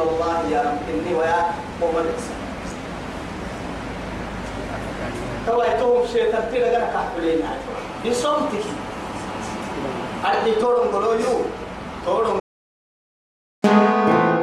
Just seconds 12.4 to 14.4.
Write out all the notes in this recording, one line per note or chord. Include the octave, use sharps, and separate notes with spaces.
G#3 A3 B3
E3 C4 F4